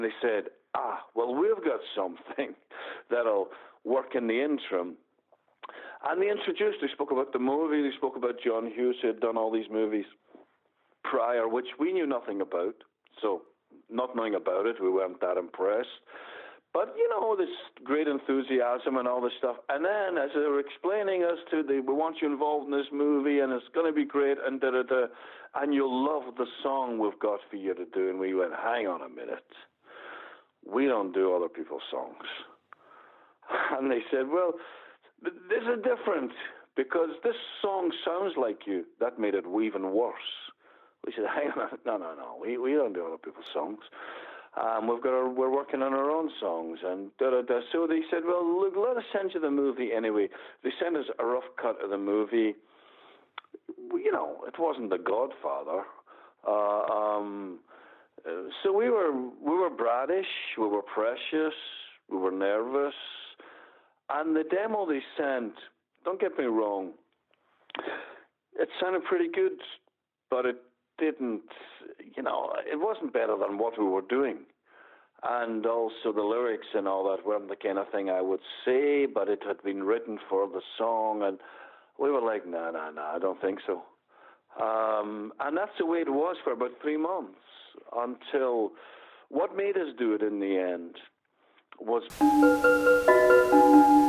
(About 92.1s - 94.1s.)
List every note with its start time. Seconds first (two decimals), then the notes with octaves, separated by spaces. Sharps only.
92.21 D4
92.42 B4
92.64 B4
92.86 B4
93.08 F#4 D#5
93.30 B4
93.52 D4
93.73 D4